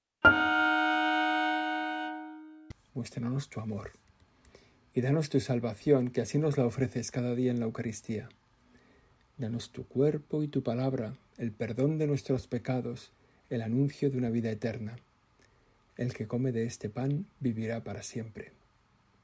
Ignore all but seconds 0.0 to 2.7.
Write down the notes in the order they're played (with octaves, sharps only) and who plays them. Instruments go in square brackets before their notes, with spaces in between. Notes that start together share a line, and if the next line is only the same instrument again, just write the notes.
[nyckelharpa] D#4 F#5 [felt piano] F6